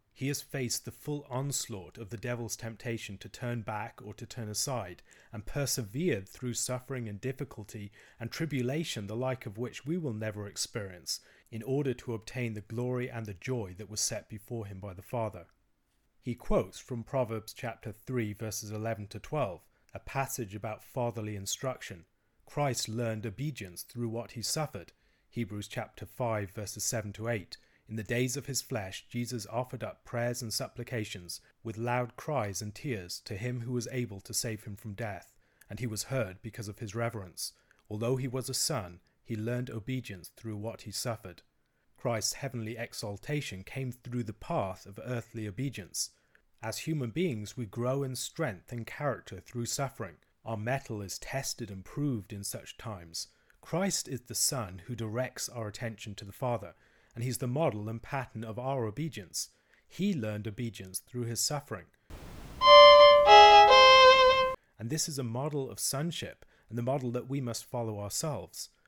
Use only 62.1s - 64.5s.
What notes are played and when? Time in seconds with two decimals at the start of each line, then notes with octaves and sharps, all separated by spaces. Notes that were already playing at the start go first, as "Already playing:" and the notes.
62.63 D5 C6
63.27 G#4 E5
63.69 C5